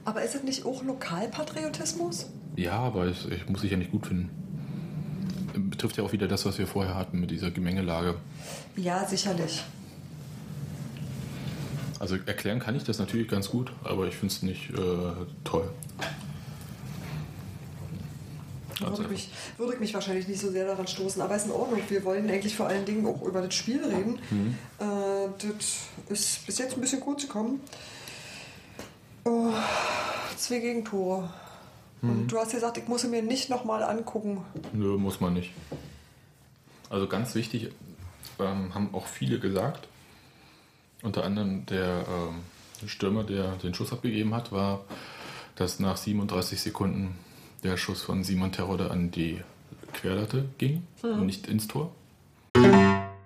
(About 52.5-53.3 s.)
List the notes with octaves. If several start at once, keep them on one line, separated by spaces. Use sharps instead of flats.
B2
G3
G2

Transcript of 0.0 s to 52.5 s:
Aber ist das nicht auch Lokalpatriotismus? Ja, aber ich, ich muss ich ja nicht gut finden. Betrifft ja auch wieder das, was wir vorher hatten mit dieser Gemengelage. Ja, sicherlich. Also erklären kann ich das natürlich ganz gut, aber ich finde es nicht äh, toll. Würde mich, würde ich mich wahrscheinlich nicht so sehr daran stoßen, aber ist in Ordnung. Wir wollen eigentlich vor allen Dingen auch über das Spiel reden. Mhm. Äh, das ist bis jetzt ein bisschen kurz gekommen. Oh, zwei Gegentore. Mhm. Und du hast gesagt, ich muss sie mir nicht nochmal angucken. Nö, muss man nicht. Also ganz wichtig, ähm, haben auch viele gesagt, unter anderem der ähm, Stürmer, der den Schuss abgegeben hat, war, dass nach 37 Sekunden der Schuss von Simon Terode an die Querlatte ging, und nicht ins Tor.